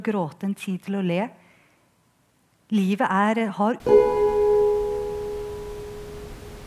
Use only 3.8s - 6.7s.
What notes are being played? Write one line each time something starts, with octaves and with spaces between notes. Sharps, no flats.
G#4 B4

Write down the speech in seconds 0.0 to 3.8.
gråte, en tid til å le. Livet er, har